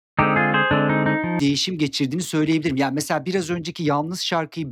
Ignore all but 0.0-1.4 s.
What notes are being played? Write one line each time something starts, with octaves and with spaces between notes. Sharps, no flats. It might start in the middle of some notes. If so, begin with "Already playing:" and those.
D3 G#3 C4 D#4 G4
F4 G#4
G#4 C5
D3 G#3 C4 D4
D#4
D#4
F3